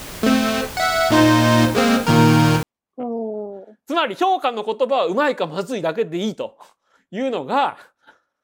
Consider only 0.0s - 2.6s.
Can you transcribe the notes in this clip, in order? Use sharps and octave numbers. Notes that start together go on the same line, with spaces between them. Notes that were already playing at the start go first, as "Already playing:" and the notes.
A3 C4
E5 F#5
A#2 D#4 C5
G#3 A#3 C4
A#2 D#3 A#4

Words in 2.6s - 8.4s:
つまり評価の言葉はうまいかまずいだけでいいというのが、